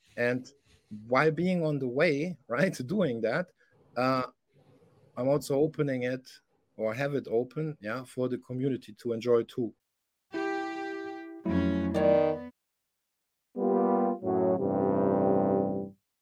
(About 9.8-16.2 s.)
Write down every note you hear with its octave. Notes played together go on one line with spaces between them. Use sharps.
E4 G4
F2 F#3 A3 C#4 E4
D#3 B3 C#5 D5
G3 A#3 B3 F4 G4
F#2 A2 F#3
A1 G2 C3 G3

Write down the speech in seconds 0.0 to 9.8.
And while being on the way, right, doing that, uh, I'm also opening it or have it open, yeah, for the community to enjoy too.